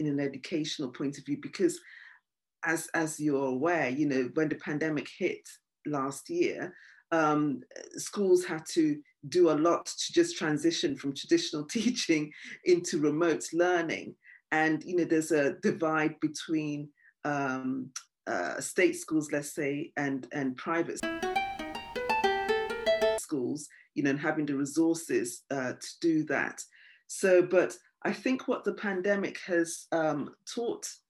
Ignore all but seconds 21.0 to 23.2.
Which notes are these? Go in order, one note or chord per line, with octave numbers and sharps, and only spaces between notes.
E4
F#4
G5
D#4
A#5
B4
A5
G4
A4
A#4
E5
A4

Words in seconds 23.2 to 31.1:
schools you know and having the resources uh, to do that. So but I think what the pandemic has um, taught,